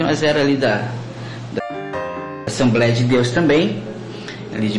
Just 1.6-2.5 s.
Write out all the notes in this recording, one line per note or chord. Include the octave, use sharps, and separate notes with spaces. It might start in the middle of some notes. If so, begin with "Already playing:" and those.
Already playing: D5 F5
D3 G3
F2 C5 D#5
D3 G3